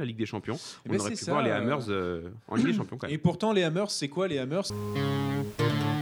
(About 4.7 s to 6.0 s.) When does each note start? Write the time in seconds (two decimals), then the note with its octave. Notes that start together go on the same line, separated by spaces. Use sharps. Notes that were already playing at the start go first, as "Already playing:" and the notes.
Already playing: G#2
4.96 C#3
5.59 A#2 D3
5.70 A2
5.81 A2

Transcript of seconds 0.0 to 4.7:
de la Ligue des Champions. Eh On ben, aurait c'est pu ça, voir les Hammers euh, en Ligue des Champions quand même. Et pourtant, les Hammers, c'est quoi les Hammers?